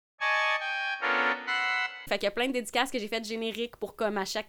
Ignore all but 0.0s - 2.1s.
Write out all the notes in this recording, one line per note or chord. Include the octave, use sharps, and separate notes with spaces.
D5 D#5 G#5 A5 C#6 G#6
G5 G#5
B3 C#4 D4 F4 A4 A#4
F#5 B5 C6 E6 F#6